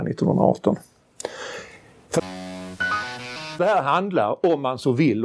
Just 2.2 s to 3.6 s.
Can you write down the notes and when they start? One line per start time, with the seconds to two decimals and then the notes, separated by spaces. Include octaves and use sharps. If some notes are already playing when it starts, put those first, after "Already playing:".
Already playing: F#2
2.80 F#2 F#6
2.91 G#2 D#6
3.02 B2
3.19 B2
3.36 D#3